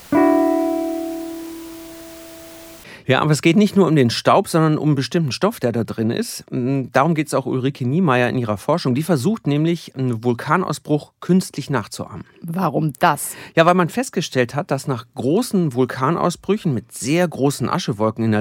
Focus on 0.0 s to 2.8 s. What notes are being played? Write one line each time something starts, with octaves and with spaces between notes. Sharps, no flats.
D4 E4 F#4